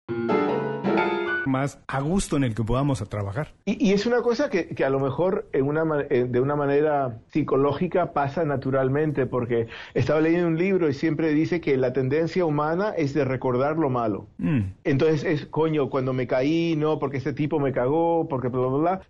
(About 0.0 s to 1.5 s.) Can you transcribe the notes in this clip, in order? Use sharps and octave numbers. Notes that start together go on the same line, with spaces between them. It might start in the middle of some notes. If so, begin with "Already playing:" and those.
A#2
G3 D4 F#4 G#4 A4
C#3 A3 B4 A#5
G3 G#3 E4 F#4 A4 A#4
F4 G#4 G#5 A5 F6 C#7
D6 F#6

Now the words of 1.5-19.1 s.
más a gusto en el que podamos a trabajar. Y, es una cosa que, que, a lo mejor en una, eh, de una manera psicológica pasa naturalmente porque estaba leyendo un libro y siempre dice que la tendencia humana es de recordar lo malo. Mm. Entonces es, coño, cuando me caí, no, porque este tipo me cagó, porque bla, bla, bla.